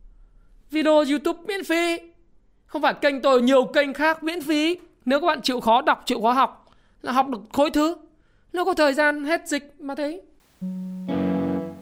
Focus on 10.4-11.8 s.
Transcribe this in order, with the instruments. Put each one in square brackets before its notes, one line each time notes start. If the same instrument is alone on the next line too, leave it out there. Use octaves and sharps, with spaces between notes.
[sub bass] F#3
[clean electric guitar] F#2 A#3 C#4 [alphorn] E3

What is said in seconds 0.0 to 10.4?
Video YouTube miễn phí. Không phải kênh tôi nhiều kênh khác miễn phí. Nếu các bạn chịu khó đọc, chịu khó học là học được khối thứ. Nếu có thời gian hết dịch mà thấy